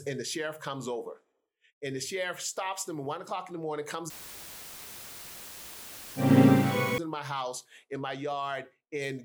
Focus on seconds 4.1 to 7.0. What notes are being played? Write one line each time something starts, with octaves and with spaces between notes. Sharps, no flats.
A2 C#3 G3 A#3 C4 G4
C3 B4 C#6 C#7